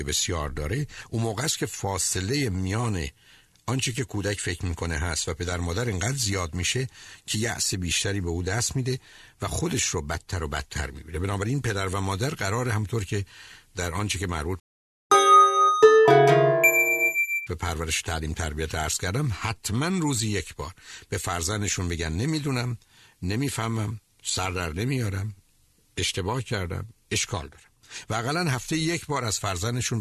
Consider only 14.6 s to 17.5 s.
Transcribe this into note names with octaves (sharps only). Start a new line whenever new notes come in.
G4 C#5 D#6
A4
C#3 E4 F#4
D#3 E4 F4
D7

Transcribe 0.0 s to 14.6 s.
بسیار داره اون موقع است که فاصله میان آنچه که کودک فکر می‌کنه هست و پدر مادر اینقدر زیاد میشه که یأس بیشتری به او دست میده و خودش رو بدتر و بدتر می‌بینه. بنابراین پدر و مادر قرار همطور که در آنچه که مربوط